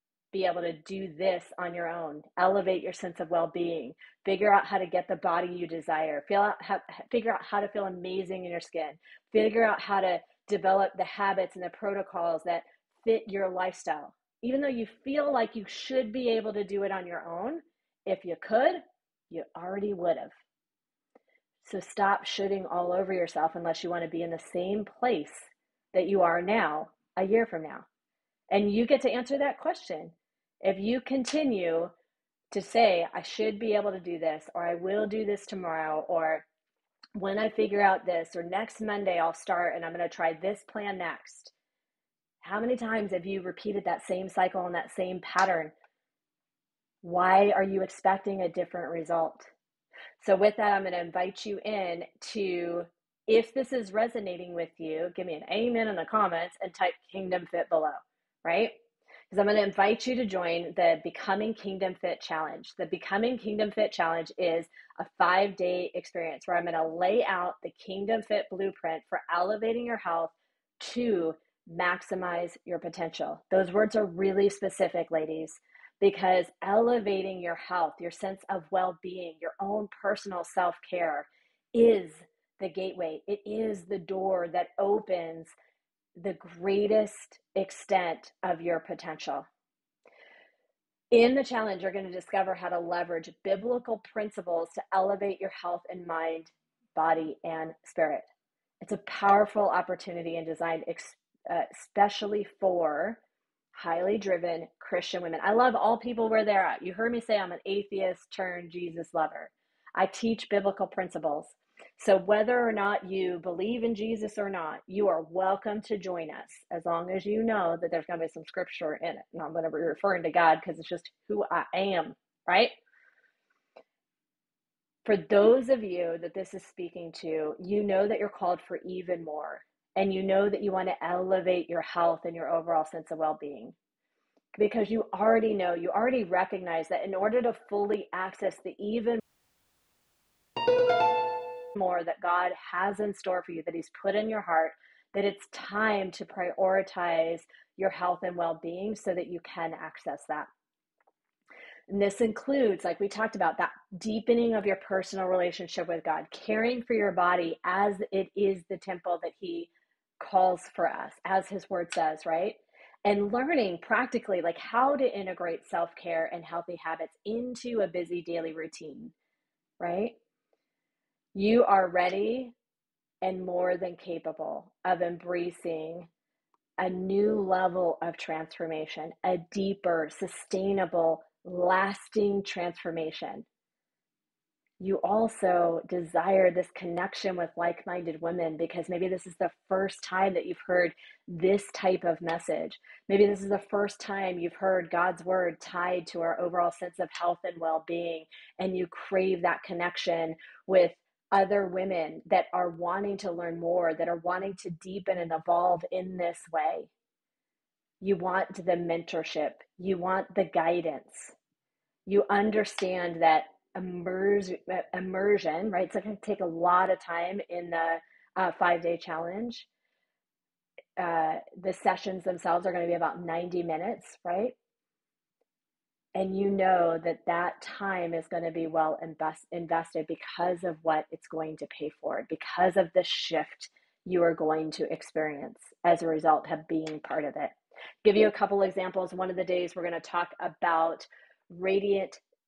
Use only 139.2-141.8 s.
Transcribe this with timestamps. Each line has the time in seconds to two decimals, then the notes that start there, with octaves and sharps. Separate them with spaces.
140.56 A#5
140.67 B4
140.78 B4
140.89 F5
141.00 A5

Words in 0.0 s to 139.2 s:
be able to do this on your own. Elevate your sense of well being. Figure out how to get the body you desire. Feel out, figure out how to feel amazing in your skin. Figure out how to develop the habits and the protocols that fit your lifestyle. Even though you feel like you should be able to do it on your own, if you could, you already would have. So stop shooting all over yourself unless you want to be in the same place that you are now a year from now. And you get to answer that question. If you continue to say, I should be able to do this, or I will do this tomorrow, or when I figure out this, or next Monday I'll start and I'm going to try this plan next. How many times have you repeated that same cycle and that same pattern? Why are you expecting a different result? So, with that, I'm going to invite you in to, if this is resonating with you, give me an amen in the comments and type Kingdom Fit below, right? because I'm going to invite you to join the Becoming Kingdom Fit Challenge. The Becoming Kingdom Fit Challenge is a five day experience where I'm going to lay out the Kingdom Fit blueprint for elevating your health to maximize your potential. Those words are really specific, ladies, because elevating your health, your sense of well being, your own personal self care is the gateway. It is the door that opens the greatest extent of your potential. In the challenge, you're going to discover how to leverage biblical principles to elevate your health and mind, body, and spirit. It's a powerful opportunity and designed uh, especially for highly driven Christian women. I love all people where they're at. You heard me say I'm an atheist turned Jesus lover. I teach biblical principles. So, whether or not you believe in Jesus or not, you are welcome to join us as long as you know that there's going to be some scripture in it. And I'm going to be referring to God because it's just who I am, right? For those of you that this is speaking to, you know that you're called for even more. And you know that you want to elevate your health and your overall sense of well being because you already know, you already recognize that in order to fully access the even